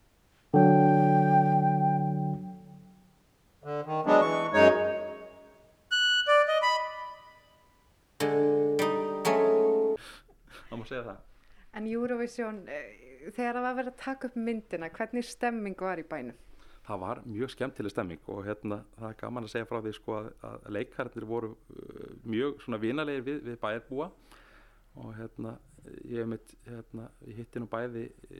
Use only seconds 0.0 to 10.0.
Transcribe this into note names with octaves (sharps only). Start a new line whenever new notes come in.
D3 F#3 G5
D3
D#3
F#3 G#3 B3 D4
E3 C#6
F#2 G#3 D#4 C#5
F#6
D5
D#5
B5
D3 G#3
G3 D#4
F#3 G#3 A3 C#4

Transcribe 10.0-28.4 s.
Þá má segja það. En Eurovision, eh, þegar það var verið að taka upp myndina, hvernig stemming var í bænum? Það var mjög skemmtileg stemming og hérna það er gaman að segja frá því sko að, að leikarnir voru uh, mjög svona vinalegir við, við bæjarbúa og hérna ég, mitt, hérna, ég hitti nú bæði